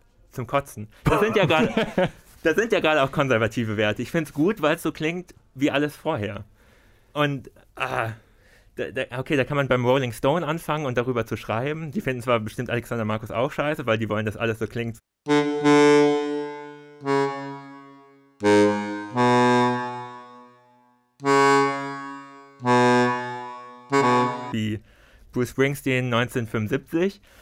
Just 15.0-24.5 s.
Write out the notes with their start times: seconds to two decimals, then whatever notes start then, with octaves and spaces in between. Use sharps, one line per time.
15.29 D3
15.64 D3
17.04 C#3
18.43 G#2
19.13 B2
21.23 C#3
22.62 B2
23.92 C#3
24.02 B2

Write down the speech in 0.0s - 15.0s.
zum Kotzen. Das sind ja gerade das sind ja gerade auch konservative Werte. Ich finde es gut, weil es so klingt wie alles vorher. Und ah, da, da, okay, da kann man beim Rolling Stone anfangen und darüber zu schreiben. Die finden zwar bestimmt Alexander Markus auch scheiße, weil die wollen, dass alles so klingt